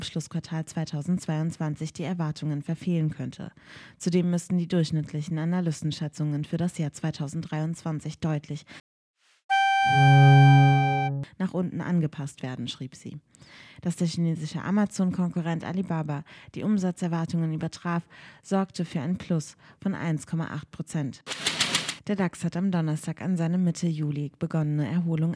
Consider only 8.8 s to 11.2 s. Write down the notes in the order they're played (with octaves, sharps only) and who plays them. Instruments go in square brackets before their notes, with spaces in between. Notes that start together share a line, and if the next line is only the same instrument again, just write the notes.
[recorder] G5
[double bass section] C#3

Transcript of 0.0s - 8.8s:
Schlussquartal 2022 die Erwartungen verfehlen könnte. Zudem müssten die durchschnittlichen Analystenschätzungen für das Jahr 2023 deutlich